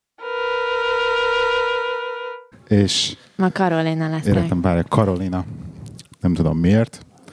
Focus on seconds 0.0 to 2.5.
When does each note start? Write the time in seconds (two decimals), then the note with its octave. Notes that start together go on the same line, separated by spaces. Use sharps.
0.23 A#4 B4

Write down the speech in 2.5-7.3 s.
és Ma Karolina lesznek. életem várja Karolina. Nem tudom miért.